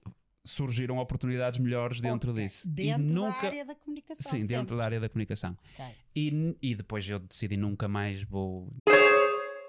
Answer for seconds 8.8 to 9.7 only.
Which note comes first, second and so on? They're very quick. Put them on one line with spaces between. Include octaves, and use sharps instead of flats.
G#4 C5 C#5